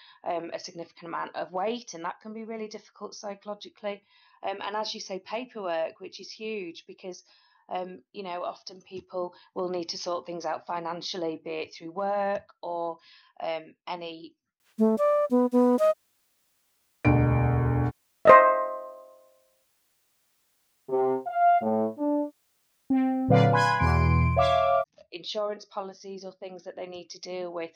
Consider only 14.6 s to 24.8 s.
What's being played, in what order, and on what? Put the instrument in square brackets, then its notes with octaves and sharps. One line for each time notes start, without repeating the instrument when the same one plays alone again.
[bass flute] A3
D5
B3
B3
D#5
[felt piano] E1 D2 B2 D7
[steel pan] C5 D#5 E5
[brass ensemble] C3
F5
A2
D4
[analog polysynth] C4
A#2 D3 F#3 B4 D5 F5
G#5 B5 C6 F#6 G#6
E2 B2 E3 C6 D7
C#5 E5 F5 D6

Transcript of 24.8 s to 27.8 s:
insurance policies or things that they need to deal with.